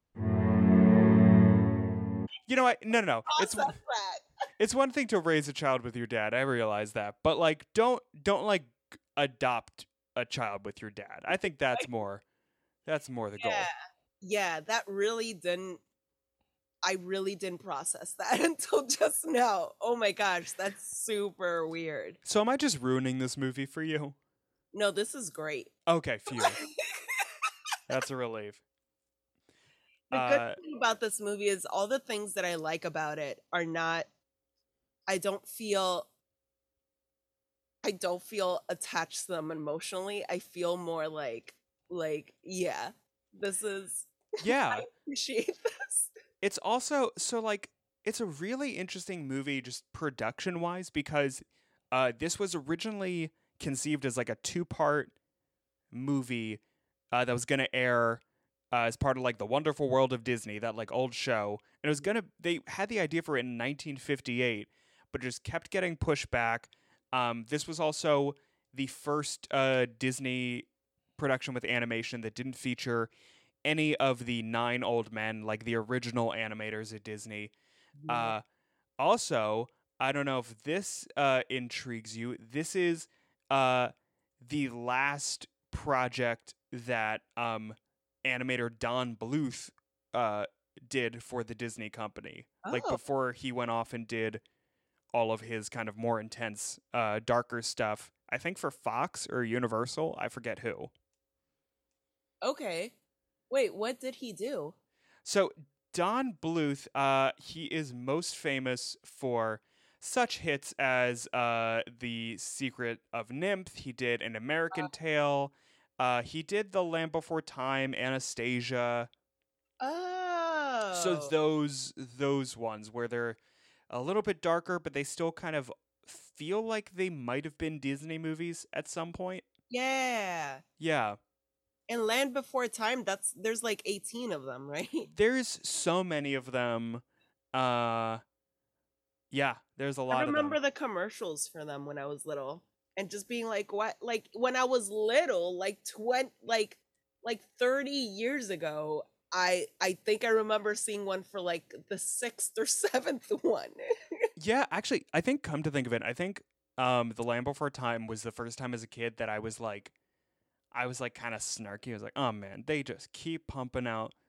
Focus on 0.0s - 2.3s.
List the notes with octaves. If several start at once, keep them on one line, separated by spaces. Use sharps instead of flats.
F#2 A2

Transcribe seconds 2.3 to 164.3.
you know what no no no it's that. it's one thing to raise a child with your dad i realize that but like don't don't like adopt a child with your dad i think that's more that's more the goal Yeah. Yeah, that really didn't. I really didn't process that until just now. Oh my gosh, that's super weird. so am i just ruining this movie for you No, this is great. okay phew that's a relief The Uh, good thing about this movie is all the things that I like about it are not. I don't feel. I don't feel attached to them emotionally. I feel more like, like, yeah, this is. yeah I appreciate this. it's also so like it's a really interesting movie just production wise because uh this was originally conceived as like a two part movie uh, that was going to air uh, as part of like the wonderful world of disney that like old show and it was gonna they had the idea for it in 1958 but just kept getting pushed back um, this was also the first uh, disney production with animation that didn't feature any of the nine old men, like the original animators at Disney. Uh, also, I don't know if this uh, intrigues you. This is uh, the last project that um, animator Don Bluth uh, did for the Disney company. Like Oh. before he went off and did all of his kind of more intense, uh, darker stuff. I think for Fox or Universal, I forget who. Okay. Wait, what did he do? So Don Bluth, uh, he is most famous for such hits as uh, The Secret of NIMH. He did An American Tail. Uh, he did The Land Before Time, Anastasia. Oh. So those those ones where they're a little bit darker, but they still kind of feel like they might have been Disney movies at some point. yeah. Yeah. And Land Before Time, that's there's like 18 of them, right? There's so many of them. Uh yeah, there's a lot I of them. remember the commercials for them when I was little. And just being like, what like when I was little, like 20 like like 30 years ago, I I think I remember seeing one for like the sixth or seventh one. Yeah, actually, I think come to think of it, I think um, The Land Before Time was the first time as a kid that I was like, I was like kind of snarky. I was like, oh man, they just keep pumping out.